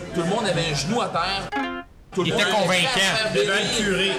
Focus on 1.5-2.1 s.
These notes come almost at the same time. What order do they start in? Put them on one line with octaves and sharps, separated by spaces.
G#4 C#4 C4 F4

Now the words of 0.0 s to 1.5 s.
Tout le monde avait un genou à terre.